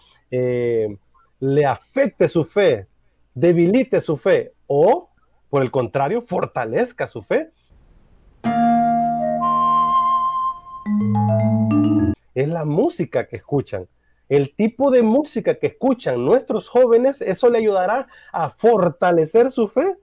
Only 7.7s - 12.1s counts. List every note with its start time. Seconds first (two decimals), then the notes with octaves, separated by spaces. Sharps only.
8.44 D#2 A#3 F5
9.20 D#5
9.41 C6
10.86 G#3
11.00 A2
11.15 G#5
11.29 E5
11.40 A3
11.71 D4
11.84 D#4
11.99 F2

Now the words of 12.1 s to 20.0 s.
es la música que escuchan. El tipo de música que escuchan nuestros jóvenes, eso le ayudará a fortalecer su fe